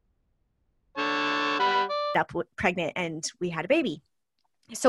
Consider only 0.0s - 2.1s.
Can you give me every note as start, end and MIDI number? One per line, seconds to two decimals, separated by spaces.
0.98 1.59 50
0.98 1.59 73
0.98 1.59 81
1.59 1.83 55
1.59 1.83 78
1.59 1.83 83
1.89 2.12 74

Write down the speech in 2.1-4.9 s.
up pregnant and we had a baby. So